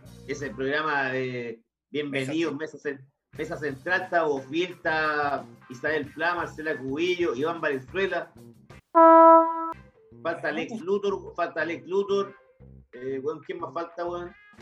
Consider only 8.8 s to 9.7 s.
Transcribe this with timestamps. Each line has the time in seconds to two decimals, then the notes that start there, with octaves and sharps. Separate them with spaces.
8.96 E4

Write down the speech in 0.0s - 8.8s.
ese programa de Bienvenidos, Mesa, Cen- Mesa Central, está Bofil, está Isabel Pla, Marcela Cubillo, Iván Valenzuela,